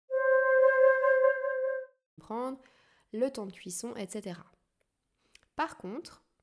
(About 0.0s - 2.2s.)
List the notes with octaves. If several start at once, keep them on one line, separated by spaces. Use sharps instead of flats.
C5 C#5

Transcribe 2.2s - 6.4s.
prendre, le temps de cuisson, etc. Par contre,